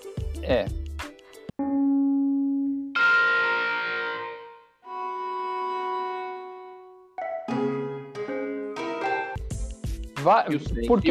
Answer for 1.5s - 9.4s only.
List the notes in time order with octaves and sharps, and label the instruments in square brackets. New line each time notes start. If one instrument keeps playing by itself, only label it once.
[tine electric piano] C#4
[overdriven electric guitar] A#4 C5 [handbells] F6
[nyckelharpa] F#4 B5
[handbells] E5 F#5
[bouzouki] C#3 G#4 [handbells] A#3 C4 B4
[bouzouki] G#3
[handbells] C#4 C5
[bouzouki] D#4 E4 A#4
[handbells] G4 C7 [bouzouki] C5 G5 A5